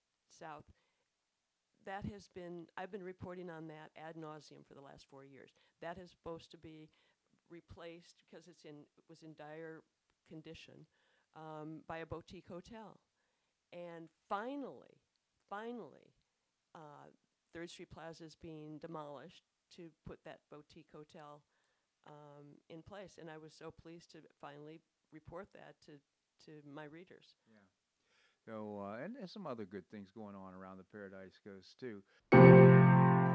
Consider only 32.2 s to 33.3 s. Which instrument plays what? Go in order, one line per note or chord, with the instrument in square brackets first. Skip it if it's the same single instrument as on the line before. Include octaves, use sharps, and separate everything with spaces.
[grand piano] A2 C3 F3 G4 C#7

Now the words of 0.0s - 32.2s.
South. That has been I've been reporting on that ad nauseum for the last four years. That is supposed to be replaced because it's in it was in dire condition um, by a boutique hotel, and finally, finally, uh, Third Street Plaza is being demolished to put that boutique hotel um, in place, and I was so pleased to finally report that to to my readers. Yeah. So, uh, and there's some other good things going on around the Paradise Coast too.